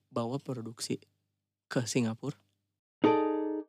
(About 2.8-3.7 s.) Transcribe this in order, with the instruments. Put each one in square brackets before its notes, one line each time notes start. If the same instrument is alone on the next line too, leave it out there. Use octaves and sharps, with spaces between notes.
[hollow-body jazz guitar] D#4 G#4 A4 C#5 D5